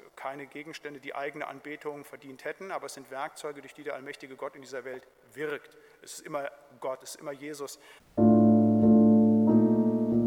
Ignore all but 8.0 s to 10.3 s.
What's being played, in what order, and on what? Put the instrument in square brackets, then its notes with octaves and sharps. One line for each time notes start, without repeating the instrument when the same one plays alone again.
[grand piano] A2 A3 D4 F4
A2 A3 D4 F4
A#2 A3 D#4
A#2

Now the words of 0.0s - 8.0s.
keine Gegenstände, die eigene Anbetung verdient hätten, aber es sind Werkzeuge, durch die der allmächtige Gott in dieser Welt wirkt. Es ist immer Gott, es ist immer Jesus,